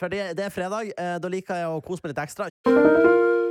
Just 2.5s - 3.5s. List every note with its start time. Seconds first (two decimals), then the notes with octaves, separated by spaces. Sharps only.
2.66 C4 A#4
2.76 D4
2.85 D#4
2.95 E4
3.04 F4